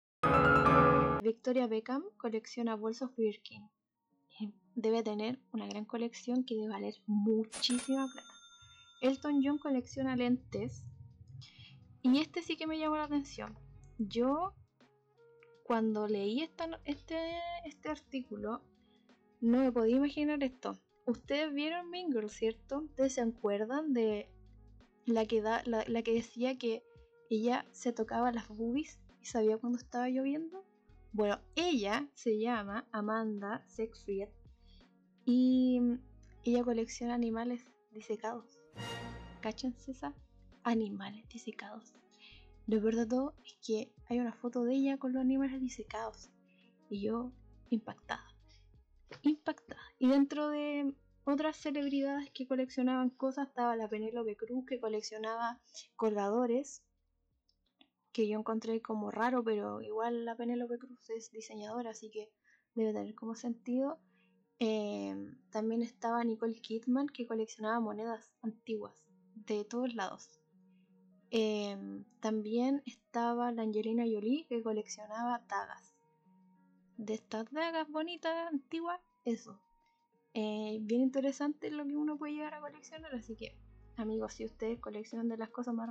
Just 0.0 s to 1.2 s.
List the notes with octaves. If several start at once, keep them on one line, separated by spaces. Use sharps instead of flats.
D#2 C#3 E3 D#6
E6
F6
E6
D#2 C#3 E3 D6